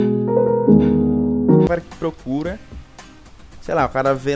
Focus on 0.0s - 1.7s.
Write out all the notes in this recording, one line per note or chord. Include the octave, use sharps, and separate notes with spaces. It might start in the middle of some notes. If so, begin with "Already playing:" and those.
Already playing: B2 G#3 G#4
A#4
B4
A#4
E2 D#3 G#3 G#4
D#3 F#3 A#4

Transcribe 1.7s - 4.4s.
cara que procura. Sei lá, o cara vê